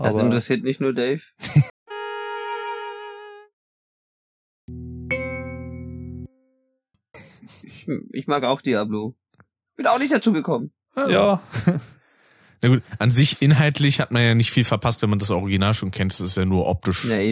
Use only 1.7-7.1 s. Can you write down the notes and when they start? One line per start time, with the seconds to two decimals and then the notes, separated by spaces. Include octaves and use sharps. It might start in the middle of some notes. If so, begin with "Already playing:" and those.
1.91 G#4 A#4
4.68 E2 B2
5.11 C4 C5 C#7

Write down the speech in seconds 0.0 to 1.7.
Das aber interessiert nicht nur Dave.